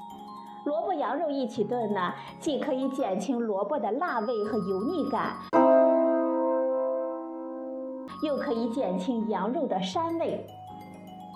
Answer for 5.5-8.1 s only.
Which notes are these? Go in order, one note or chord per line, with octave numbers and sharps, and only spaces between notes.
C4 D#4 E4 C5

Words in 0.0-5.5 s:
萝卜羊肉一起炖呢，既可以减轻萝卜的辣味和油腻感，